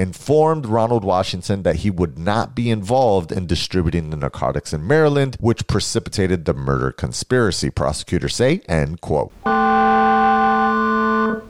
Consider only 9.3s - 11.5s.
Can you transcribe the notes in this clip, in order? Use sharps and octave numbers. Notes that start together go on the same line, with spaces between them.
A3 G5 C6 D6 F#6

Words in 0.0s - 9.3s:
informed Ronald Washington that he would not be involved in distributing the narcotics in Maryland, which precipitated the murder conspiracy, prosecutors say, end quote.